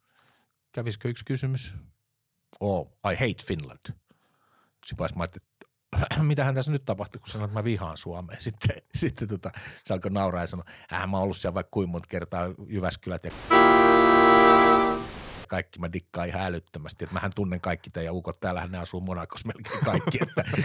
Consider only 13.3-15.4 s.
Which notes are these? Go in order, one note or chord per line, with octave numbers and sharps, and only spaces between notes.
A#2 D#3 E4 F4 G4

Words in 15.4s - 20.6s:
kaikki, mä dikkaan ihan älyttömästi, että mähän tunnen kaikki teidän ukot, täällähän ne asuu Monakos melkein kaikki, että,